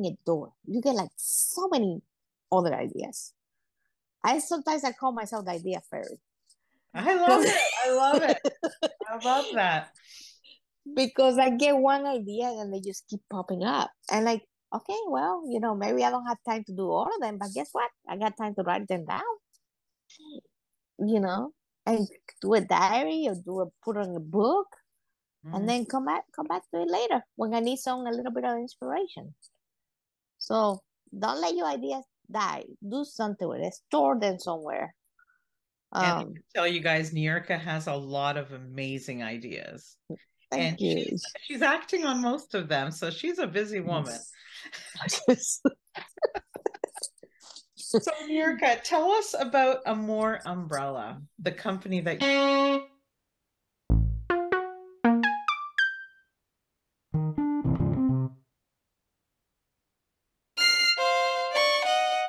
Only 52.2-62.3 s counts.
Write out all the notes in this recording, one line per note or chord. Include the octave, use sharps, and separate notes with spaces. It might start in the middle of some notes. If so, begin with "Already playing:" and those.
C#4
A1
F4
F#4
A#3
G#5
D6
G6
D#3
D4
E1 A1 C3 E3
D#2 G#2 C#3 F3
C4
C3
F6 C7
C5 F5
D5 C#6
D#5 F#5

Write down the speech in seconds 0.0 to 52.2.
a door. You get like so many other ideas. I sometimes I call myself the idea fairy. I love it. I love it. I love that. Because I get one idea and they just keep popping up. And like, okay, well, you know, maybe I don't have time to do all of them, but guess what? I got time to write them down. You know, and do a diary or do a put on a book mm. and then come back come back to it later when I need some a little bit of inspiration. So don't let your ideas die. Do something with it. Store them somewhere. Um, tell you guys, Niyurka has a lot of amazing ideas. and you. She's, she's, acting on most of them, so she's a busy woman. so, Niyurka, tell us about Amor Umbrella, the company that